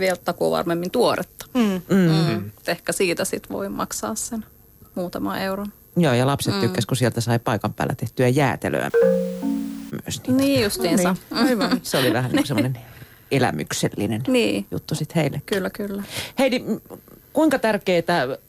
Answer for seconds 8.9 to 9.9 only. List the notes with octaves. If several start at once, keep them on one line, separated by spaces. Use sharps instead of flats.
A#4
F#3 C5
A3 C#4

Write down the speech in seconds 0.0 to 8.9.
vielä takuu varmemmin tuoretta. Mm. Mm. Mm. Ehkä siitä sitten voi maksaa sen muutama euron. Joo, ja lapset mm. tykkäsivät, kun sieltä sai paikan päällä tehtyä jäätelöä